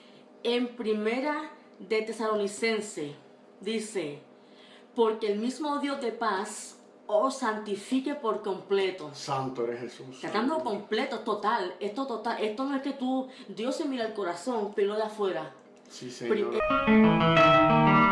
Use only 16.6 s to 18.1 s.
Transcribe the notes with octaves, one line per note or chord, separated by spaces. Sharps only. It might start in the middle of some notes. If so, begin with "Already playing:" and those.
Already playing: D#5
C#4
A3
E3
E3
D#3 E5
D#3
A#3
G3